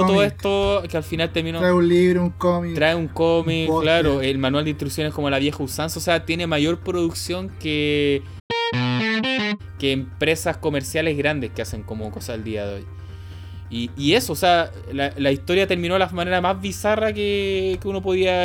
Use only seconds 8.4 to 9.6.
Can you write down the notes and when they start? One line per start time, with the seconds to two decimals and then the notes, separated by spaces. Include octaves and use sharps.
8.51 A#4
8.73 B2
9.00 A3
9.24 C4
9.39 G#3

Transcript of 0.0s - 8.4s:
todo esto, que al final terminó... Trae un libro, un cómic. Trae un cómic, claro, el manual de instrucciones como la vieja usanza, o sea, tiene mayor producción que,